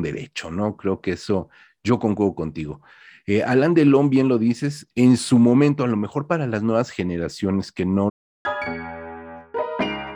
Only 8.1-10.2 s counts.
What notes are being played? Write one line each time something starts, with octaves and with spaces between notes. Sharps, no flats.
D5 G#5 B5 D#6 F6 G#6
E2 C#7
A#4 B4 D#5
C#2 D#4 C7 D7 F7